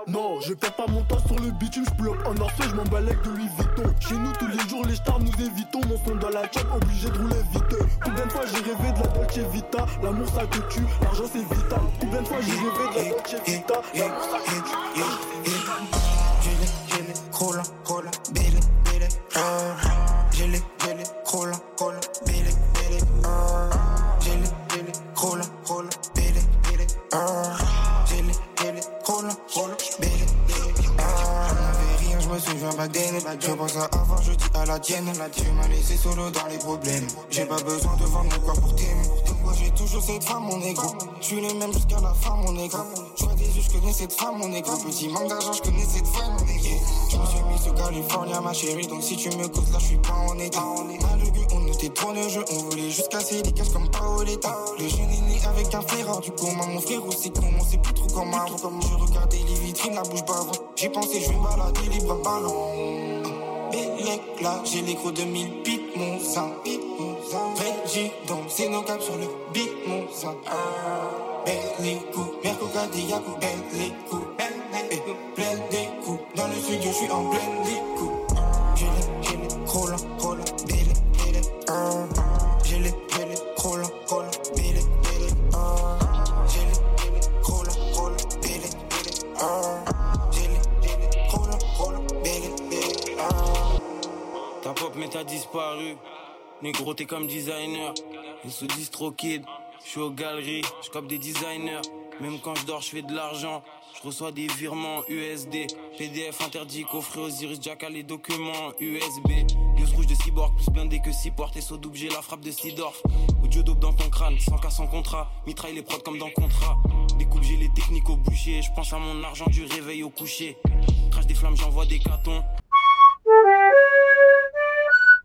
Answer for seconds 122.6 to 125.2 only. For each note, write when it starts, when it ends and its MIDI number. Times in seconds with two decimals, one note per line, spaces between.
122.72 123.08 85
123.26 123.40 69
123.43 123.69 67
123.70 124.42 73
124.54 124.86 74
124.89 125.11 90